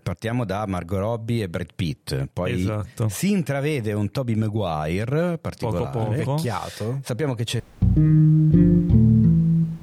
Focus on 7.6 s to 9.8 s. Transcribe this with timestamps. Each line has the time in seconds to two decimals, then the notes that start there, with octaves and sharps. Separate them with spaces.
7.82 A#1 F#2
7.97 D#3
8.52 G1 F3 D4
8.89 D#2 A#2 A3
9.24 E3